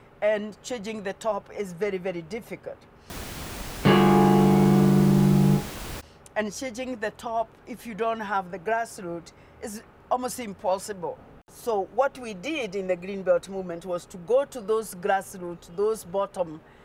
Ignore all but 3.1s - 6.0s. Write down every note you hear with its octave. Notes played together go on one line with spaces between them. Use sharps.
D3 G3 F4 F#4 G#4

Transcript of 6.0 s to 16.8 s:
And changing the top if you don't have the grassroots is almost impossible. So what we did in the Greenbelt movement was to go to those grassroots, those bottom,